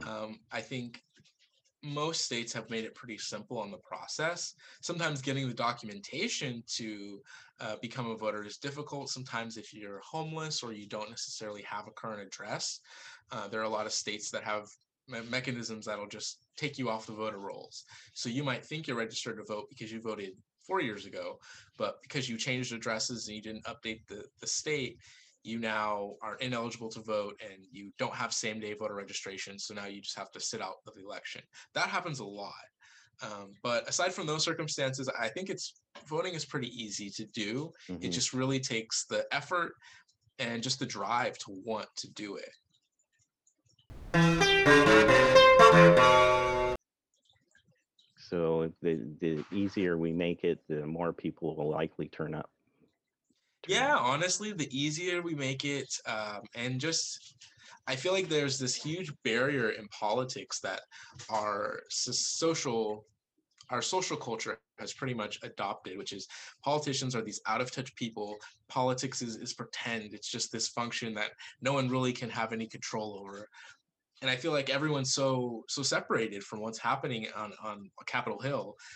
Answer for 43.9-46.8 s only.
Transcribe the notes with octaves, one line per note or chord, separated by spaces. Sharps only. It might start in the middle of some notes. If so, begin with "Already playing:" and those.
E3
G4
C#3
G#2
B2
C5
A3
E2
B2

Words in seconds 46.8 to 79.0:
So the, the easier we make it, the more people will likely turn up. Turn Yeah, out. honestly, the easier we make it, um, and just, I feel like there's this huge barrier in politics that our social, our social culture has pretty much adopted, which is politicians are these out of touch people. Politics is, is pretend. It's just this function that no one really can have any control over. And I feel like everyone's so so separated from what's happening on on Capitol Hill